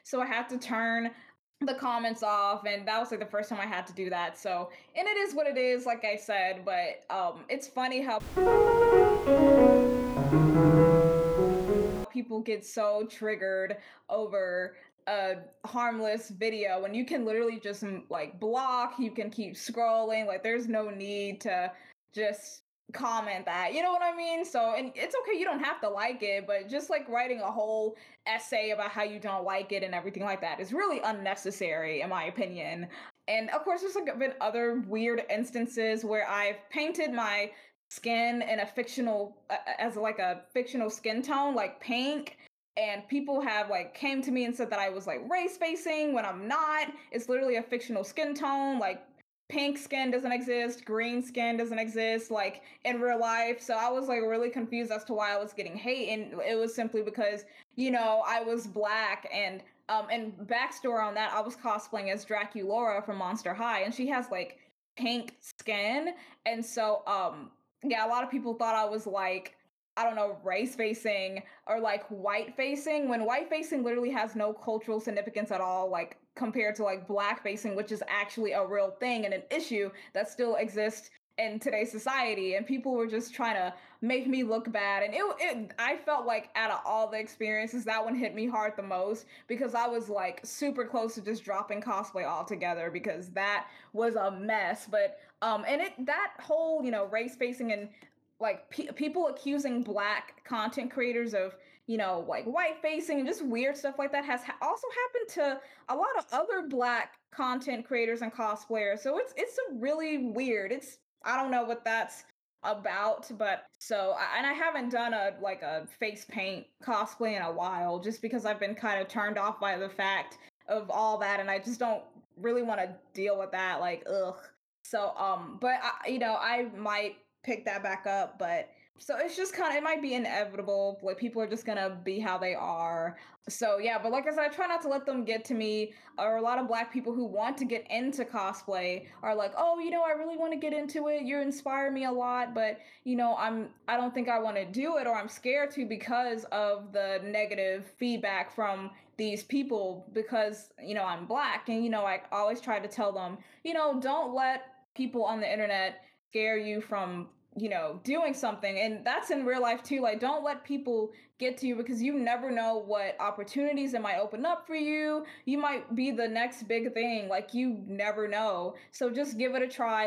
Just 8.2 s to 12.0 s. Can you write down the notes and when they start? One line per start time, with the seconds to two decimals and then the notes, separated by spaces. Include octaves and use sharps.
8.37 F#4
8.46 A#4
8.51 G#4
8.67 A#4
8.81 A#4
8.92 F#4
8.96 G#4
9.27 C#4
9.37 D#4
9.47 C#4
9.57 B3
10.17 C#3
10.32 D#3
10.48 D#3
10.54 E3
10.63 D#3
10.77 E3
11.38 F#3
11.68 G#3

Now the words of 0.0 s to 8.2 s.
So I had to turn the comments off and that was like the first time I had to do that. So, and it is what it is like I said, but um it's funny how